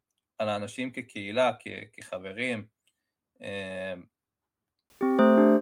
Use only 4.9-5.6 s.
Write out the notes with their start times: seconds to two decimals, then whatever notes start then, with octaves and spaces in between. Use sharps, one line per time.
5.01 C4 G4
5.19 A3 C5
5.37 D4 G4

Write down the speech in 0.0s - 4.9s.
על האנשים כקהילה, כחברים, אה,